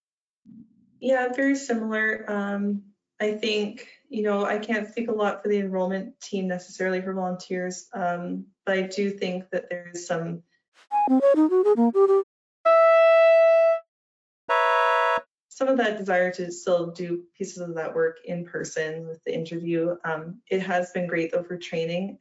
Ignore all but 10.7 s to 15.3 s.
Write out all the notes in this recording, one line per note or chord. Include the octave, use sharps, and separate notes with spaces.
G#5
C4
C#5
D#4
F#4
G#4
A#3
G4
G4
E5
B4 C#5 E5 A#5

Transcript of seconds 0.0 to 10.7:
Yeah, very similar. Um, I think, you know, I can't speak a lot for the enrollment team necessarily for volunteers, um, but I do think that there is some